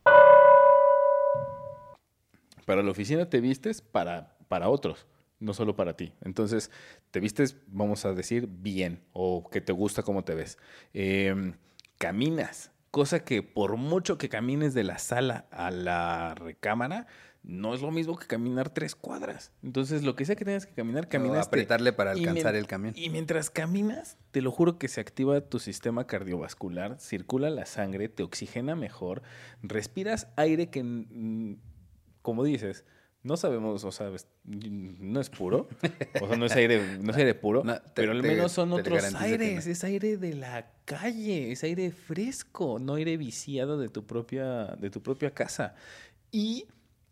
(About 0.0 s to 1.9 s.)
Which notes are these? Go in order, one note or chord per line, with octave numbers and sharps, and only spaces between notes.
C#5 D5 B5 F#6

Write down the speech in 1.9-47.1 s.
para la oficina te vistes para, para otros no solo para ti. Entonces, te vistes, vamos a decir, bien o que te gusta cómo te ves. Em, caminas, cosa que por mucho que camines de la sala a la recámara, no es lo mismo que caminar tres cuadras. Entonces, lo que sea que tengas que caminar, caminas. apretarle para alcanzar el camión. Y mientras caminas, te lo juro que se activa tu sistema cardiovascular, circula la sangre, te oxigena mejor, respiras aire que, como dices, no sabemos, o sea, no es puro, o sea, no es aire, no es aire puro, pero al menos son otros aires, es aire de la calle, es aire fresco, no aire viciado de tu propia, de tu propia casa. Y